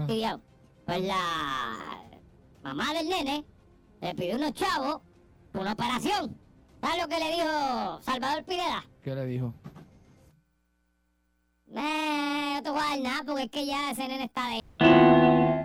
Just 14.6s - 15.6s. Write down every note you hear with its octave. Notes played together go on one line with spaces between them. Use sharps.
D#2 B3 C4 E4 F4 E5 E7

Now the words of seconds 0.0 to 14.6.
fastidiado. Pues la mamá del nene le pidió unos chavos por una operación. ¿Sabes lo que le dijo Salvador Pineda? ¿Qué le dijo? Eh, no te voy a dar nada porque es que ya ese nene está de